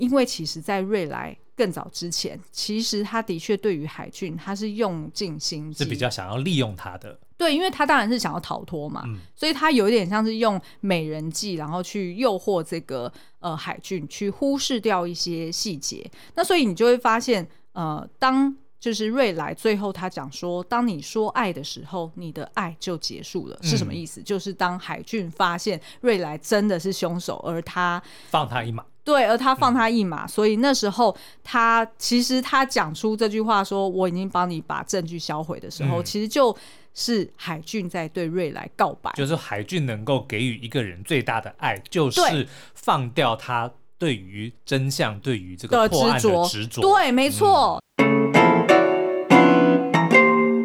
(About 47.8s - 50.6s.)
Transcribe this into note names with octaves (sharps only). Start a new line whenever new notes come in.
C#3 A3
E2 A#2 F3 E4 A4 A#4
E4 F#4 C#5 D5
F3 B3 C#4 D4 E4 F4
E3 A#5
A#3 G4 C5